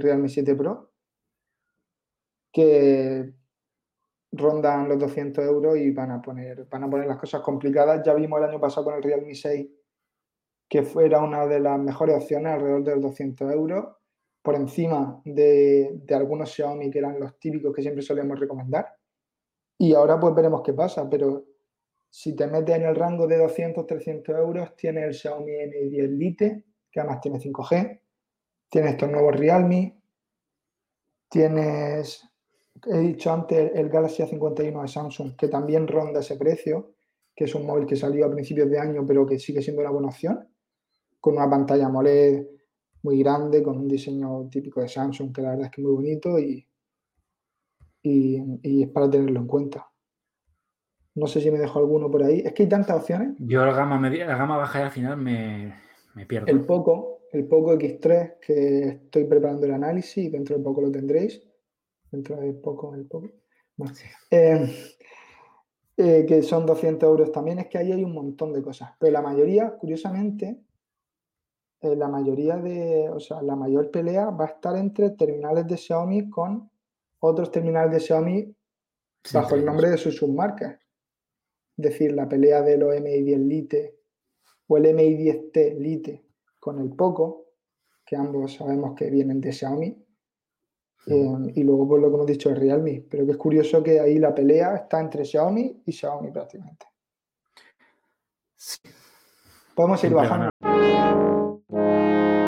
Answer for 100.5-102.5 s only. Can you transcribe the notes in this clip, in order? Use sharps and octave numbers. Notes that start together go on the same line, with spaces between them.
F#2 D#3 G#3 D4 G#4
G#2 F3 G#3 D#4